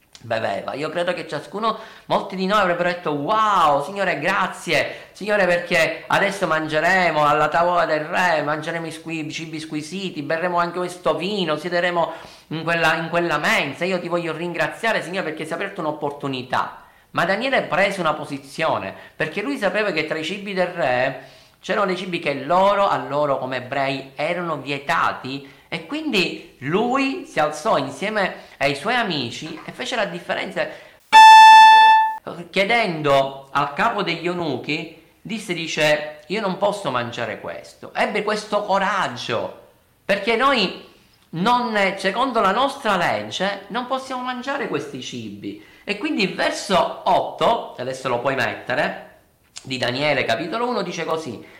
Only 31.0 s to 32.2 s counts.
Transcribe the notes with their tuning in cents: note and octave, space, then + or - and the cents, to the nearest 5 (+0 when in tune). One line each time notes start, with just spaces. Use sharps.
A5 +0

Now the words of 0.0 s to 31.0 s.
beveva. Io credo che ciascuno, molti di noi avrebbero detto wow, Signore grazie, Signore perché adesso mangeremo alla tavola del re, mangeremo i squi- cibi squisiti, berremo anche questo vino, siederemo in quella, in quella mensa. Io ti voglio ringraziare Signore perché si è aperta un'opportunità. Ma Daniele prese una posizione perché lui sapeva che tra i cibi del re c'erano dei cibi che loro, a loro come ebrei, erano vietati e quindi lui si alzò insieme ai suoi amici e fece la differenza